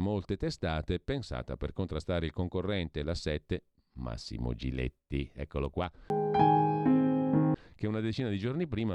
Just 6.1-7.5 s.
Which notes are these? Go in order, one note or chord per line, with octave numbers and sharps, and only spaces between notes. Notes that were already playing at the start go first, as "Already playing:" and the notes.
Already playing: D#3 G#3 G5
G5
D#3 G#5
C4
D#3